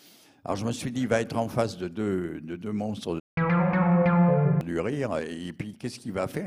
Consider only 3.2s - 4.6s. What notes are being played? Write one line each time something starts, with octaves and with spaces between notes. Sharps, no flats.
E3
F3
F#3
F#3
F3
F3
D3
C3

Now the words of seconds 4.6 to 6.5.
du rire, et puis qu'est-ce qu'il va faire?